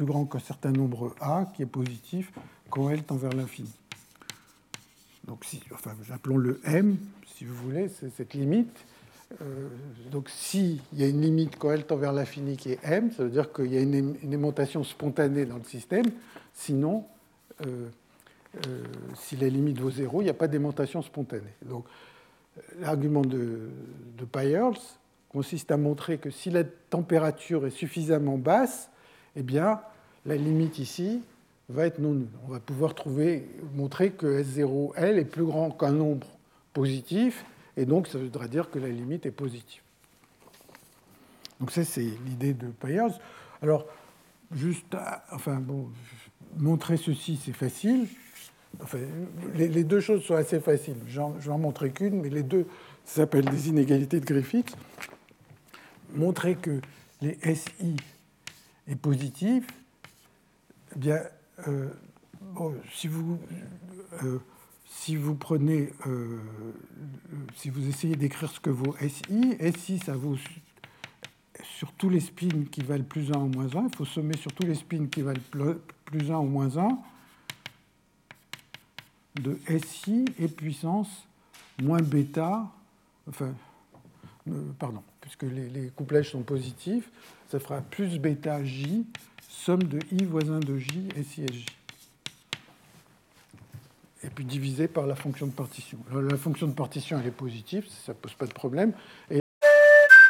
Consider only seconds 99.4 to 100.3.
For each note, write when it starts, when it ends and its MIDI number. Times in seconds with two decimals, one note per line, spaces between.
99.62 100.05 74
100.09 100.24 91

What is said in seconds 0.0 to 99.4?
grand qu'un certain nombre A qui est positif quand L tend vers l'infini? Donc si, enfin, appelons le M, si vous voulez, c'est cette limite donc s'il y a une limite quand elle tend vers l'infini qui est m, ça veut dire qu'il y a une, aimantation spontanée dans le système. Sinon, euh, euh, si la limite vaut 0, il n'y a pas d'aimantation spontanée. Donc l'argument de, de consiste à montrer que si la température est suffisamment basse, eh bien la limite ici va être non nulle. On va pouvoir trouver, montrer que S0L est plus grand qu'un nombre positif et donc ça voudrait dire que la limite est positive. Donc ça, c'est l'idée de Payers. Alors, juste, enfin bon, montrer ceci, c'est facile. Enfin, les, deux choses sont assez faciles. Je vais en montrer qu'une, mais les deux s'appellent des inégalités de Griffith. Montrer que les SI est positif, eh bien, euh, si, vous, euh, si vous prenez, euh, si vous essayez d'écrire ce que vaut SI, SI, ça vaut sur tous les spins qui valent plus 1 ou moins 1, il faut sommer sur tous les spins qui valent plus 1 ou moins 1 de SI et puissance moins bêta, enfin, pardon, puisque les, couplages sont positifs, ça fera plus bêta J, somme de I voisin de J, SI et J. Et puis divisé par la fonction de partition. la fonction de partition, elle est positive, ça ne pose pas de problème. Et